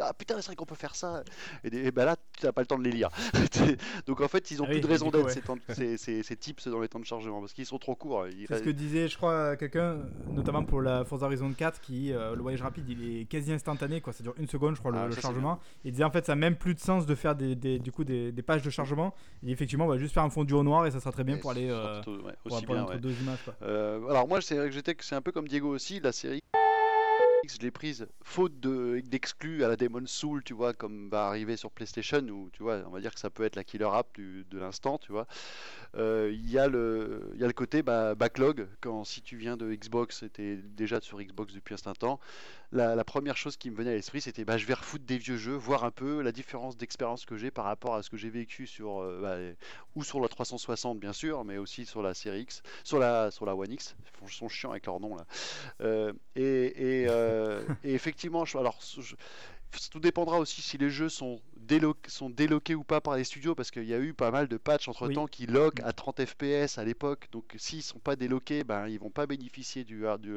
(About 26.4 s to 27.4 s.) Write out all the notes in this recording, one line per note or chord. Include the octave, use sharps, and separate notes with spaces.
A4 G5
B4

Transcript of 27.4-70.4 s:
X je l'ai prise faute de d'exclus à la Demon's Soul tu vois comme va arriver sur PlayStation où tu vois on va dire que ça peut être la killer app du- de l'instant tu vois. Euh, il y a le il y a le côté bah, backlog. Quand si tu viens de Xbox c'était déjà sur Xbox depuis un certain temps. La, la première chose qui me venait à l'esprit c'était bah, je vais refoutre des vieux jeux voir un peu la différence d'expérience que j'ai par rapport à ce que j'ai vécu sur euh, bah, ou sur la 360 bien sûr mais aussi sur la série X sur la sur la One X. Ils sont chiants avec leur nom là. Euh, et, et, et effectivement je- alors je- tout dépendra aussi si les jeux sont, délo- sont déloqués ou pas par les studios parce qu'il y a eu pas mal de patchs entre temps qui loquent à 30 fps à l'époque donc s'ils sont pas déloqués ben ils vont pas bénéficier du, du